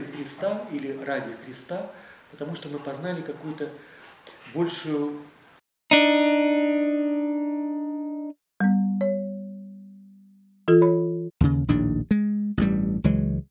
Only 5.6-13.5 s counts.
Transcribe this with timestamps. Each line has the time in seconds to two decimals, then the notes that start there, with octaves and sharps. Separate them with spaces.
5.91 D4 D#4
8.60 G3 B3
9.01 C#5
10.68 E3 F4 A4
10.81 C#5 B5
11.41 D#2 C#3
11.68 A#1 D#2 A2 D4
12.11 G#3
12.57 A1 G2 G3
13.04 C#2 E3 F#3 G#3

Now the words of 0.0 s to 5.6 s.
Христа или ради Христа, потому что мы познали какую-то большую